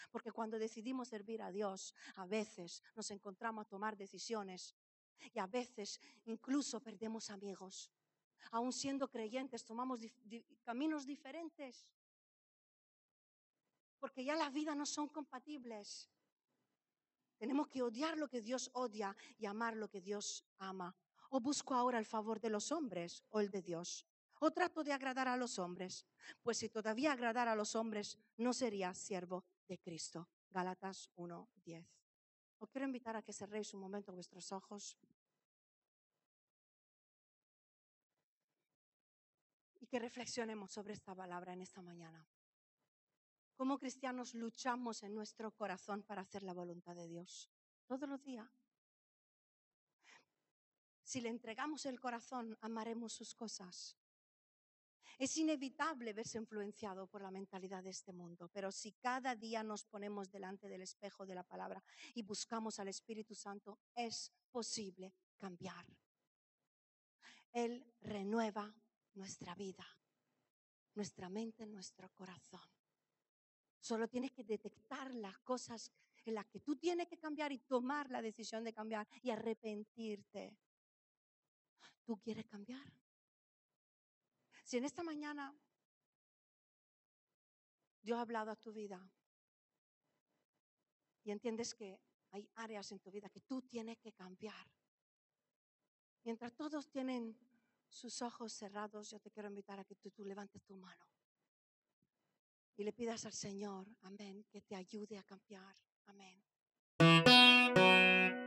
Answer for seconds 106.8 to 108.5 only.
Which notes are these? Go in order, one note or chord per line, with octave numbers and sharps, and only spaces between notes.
E3
B3
F#3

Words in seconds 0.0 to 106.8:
Porque cuando decidimos servir a Dios, a veces nos encontramos a tomar decisiones y a veces incluso perdemos amigos. Aún siendo creyentes, tomamos caminos diferentes. Porque ya las vidas no son compatibles. Tenemos que odiar lo que Dios odia y amar lo que Dios ama. ¿O busco ahora el favor de los hombres o el de Dios? ¿O trato de agradar a los hombres? Pues si todavía agradar a los hombres, no sería siervo de Cristo. Gálatas 1:10. Os quiero invitar a que cerréis un momento vuestros ojos y que reflexionemos sobre esta palabra en esta mañana. Como cristianos luchamos en nuestro corazón para hacer la voluntad de Dios todos los días. Si le entregamos el corazón, amaremos sus cosas. Es inevitable verse influenciado por la mentalidad de este mundo, pero si cada día nos ponemos delante del espejo de la palabra y buscamos al Espíritu Santo, es posible cambiar. Él renueva nuestra vida, nuestra mente, nuestro corazón. Solo tienes que detectar las cosas en las que tú tienes que cambiar y tomar la decisión de cambiar y arrepentirte. ¿Tú quieres cambiar? Si en esta mañana Dios ha hablado a tu vida y entiendes que hay áreas en tu vida que tú tienes que cambiar, mientras todos tienen sus ojos cerrados, yo te quiero invitar a que tú, tú levantes tu mano y le pidas al Señor, amén, que te ayude a cambiar, amén